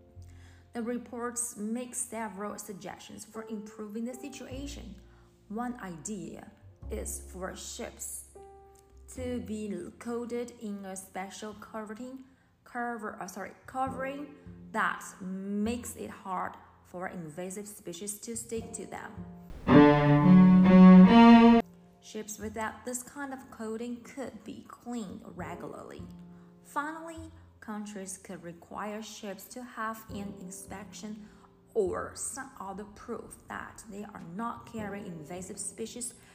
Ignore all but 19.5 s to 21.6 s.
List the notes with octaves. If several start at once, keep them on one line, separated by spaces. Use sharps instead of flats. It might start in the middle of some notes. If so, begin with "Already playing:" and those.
D3
F#3
F#3
A#3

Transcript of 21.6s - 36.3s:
Ships without this kind of coating could be cleaned regularly. Finally, countries could require ships to have an inspection or some other proof that they are not carrying invasive species